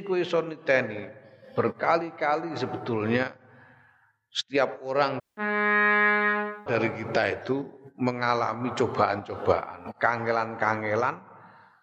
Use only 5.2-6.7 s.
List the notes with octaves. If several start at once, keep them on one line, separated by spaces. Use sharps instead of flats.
G#3